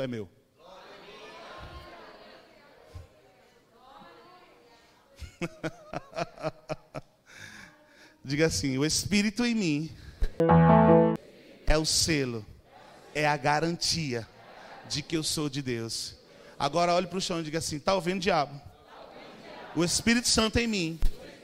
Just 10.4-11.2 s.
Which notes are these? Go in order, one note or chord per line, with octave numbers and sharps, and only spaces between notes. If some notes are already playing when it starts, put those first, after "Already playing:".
Already playing: E3
E2
A3
E3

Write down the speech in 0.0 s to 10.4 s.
é meu. Diga assim: o Espírito em mim